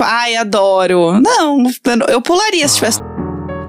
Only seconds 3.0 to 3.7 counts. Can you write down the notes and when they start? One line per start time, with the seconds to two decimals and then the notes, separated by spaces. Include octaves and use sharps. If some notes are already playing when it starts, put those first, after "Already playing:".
Already playing: E1 A4
3.17 E2 D3 F#3
3.49 C#5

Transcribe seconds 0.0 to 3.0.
ai, adoro. Não, eu pularia se estivesse Ah.